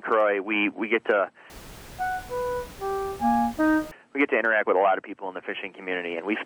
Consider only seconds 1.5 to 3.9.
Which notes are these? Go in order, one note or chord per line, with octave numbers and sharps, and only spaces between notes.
F#5
B4
G4
A#3 G#5
D#4 D#5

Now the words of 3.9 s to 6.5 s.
we get to interact with a lot of people in the fishing community and we've